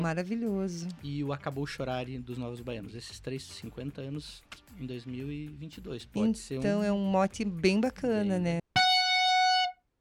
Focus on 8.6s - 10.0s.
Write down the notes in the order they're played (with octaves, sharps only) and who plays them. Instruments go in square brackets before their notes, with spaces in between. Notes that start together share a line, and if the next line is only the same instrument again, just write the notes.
[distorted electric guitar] F#5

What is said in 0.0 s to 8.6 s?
Maravilhoso. e o Acabou Chorare dos Novos Baianos. Esses três 50 anos em 2022. Pode ser um então é um mote bem bacana, bem né?